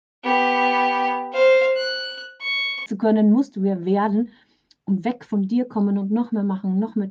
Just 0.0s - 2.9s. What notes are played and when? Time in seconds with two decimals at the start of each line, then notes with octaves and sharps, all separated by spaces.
0.24 B3 G4
1.32 C5 F5
1.76 F#6
2.40 C#6